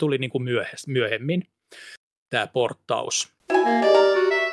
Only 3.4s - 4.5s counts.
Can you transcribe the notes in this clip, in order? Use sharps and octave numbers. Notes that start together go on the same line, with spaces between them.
E4 F#4 G#5
A#3 A#4
G#3 G4 D5
A#4
F#4
E5